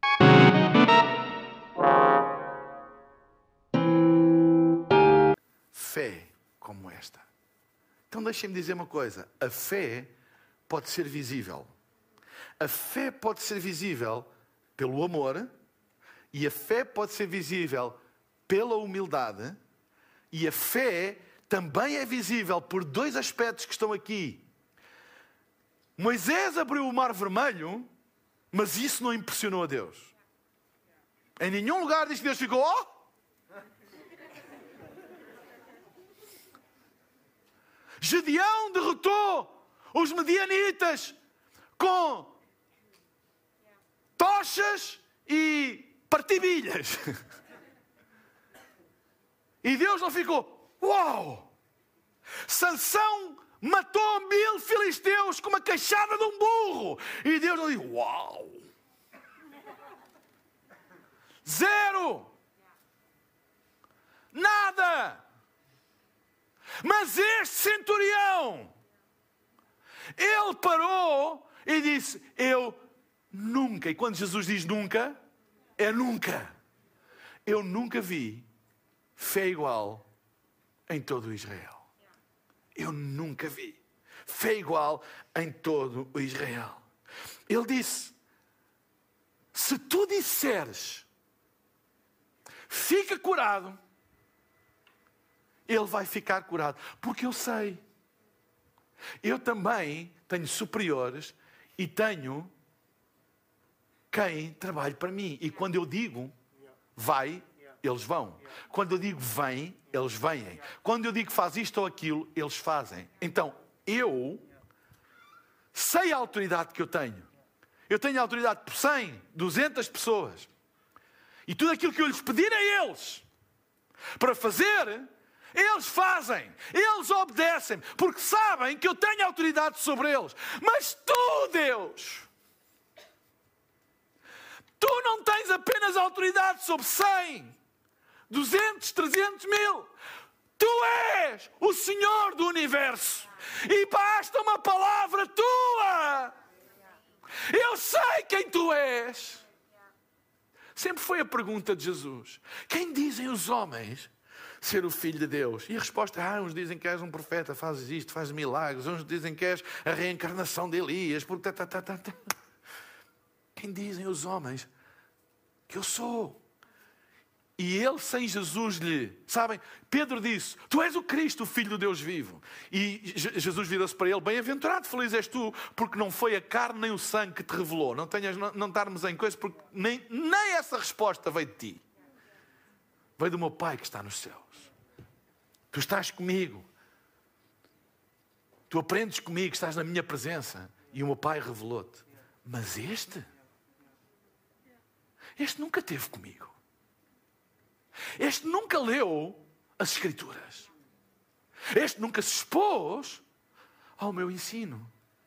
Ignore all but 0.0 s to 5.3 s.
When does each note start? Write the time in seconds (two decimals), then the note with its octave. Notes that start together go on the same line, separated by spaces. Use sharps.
0.03 G#5 C#6
0.20 C3 D#3 F#3 G#3 C#4 F#4
0.54 D#4
0.75 A3 B3 D4
0.88 A#4 E5 A#5
1.78 G#1 D#2 C#3 F3 F4
3.74 E3 C4
4.90 D2 D#4 G4 F5 G#5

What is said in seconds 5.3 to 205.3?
fé como esta. Então deixem-me dizer uma coisa: a fé pode ser visível. A fé pode ser visível pelo amor, e a fé pode ser visível pela humildade, e a fé também é visível por dois aspectos que estão aqui. Moisés abriu o mar vermelho, mas isso não impressionou a Deus. Em nenhum lugar diz que Deus ficou, oh, Gedeão derrotou os medianitas com tochas e partibilhas. E Deus não ficou, uau! Sansão matou mil filisteus com uma queixada de um burro. E Deus não disse, uau! Zero! Nada! Mas este centurião, ele parou e disse: Eu nunca, e quando Jesus diz nunca, é nunca. Eu nunca vi fé igual em todo Israel. Eu nunca vi fé igual em todo o Israel. Ele disse: Se tu disseres, fica curado, ele vai ficar curado. Porque eu sei. Eu também tenho superiores e tenho quem trabalhe para mim. E quando eu digo vai, eles vão. Quando eu digo vem, eles vêm. Quando eu digo faz isto ou aquilo, eles fazem. Então, eu sei a autoridade que eu tenho. Eu tenho autoridade por 100, 200 pessoas. E tudo aquilo que eu lhes pedir a eles para fazer, eles fazem, eles obedecem, porque sabem que eu tenho autoridade sobre eles. Mas tu, Deus, tu não tens apenas autoridade sobre 100, 200, 300 mil. Tu és o Senhor do universo. E basta uma palavra tua. Eu sei quem tu és. Sempre foi a pergunta de Jesus: Quem dizem os homens ser o filho de Deus? E a resposta é: ah, uns dizem que és um profeta, fazes isto, fazes milagres, uns dizem que és a reencarnação de Elias, porque tá, tá, tá. Quem dizem os homens que eu sou? E ele sem Jesus lhe, sabem? Pedro disse: Tu és o Cristo, o Filho do Deus vivo. E Jesus virou-se para ele: Bem-aventurado, feliz és tu, porque não foi a carne nem o sangue que te revelou. Não tenhas, não, não darmos em coisa, porque nem, nem essa resposta veio de ti. Veio do meu Pai que está nos céus. Tu estás comigo. Tu aprendes comigo, estás na minha presença. E o meu Pai revelou-te. Mas este, este nunca teve comigo. Este nunca leu as Escrituras. Este nunca se expôs ao meu ensino.